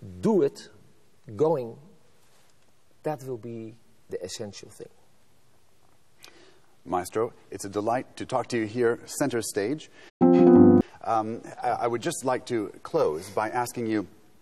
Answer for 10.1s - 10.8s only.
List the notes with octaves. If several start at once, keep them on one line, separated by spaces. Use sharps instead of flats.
F3 C4
F3
B3
G2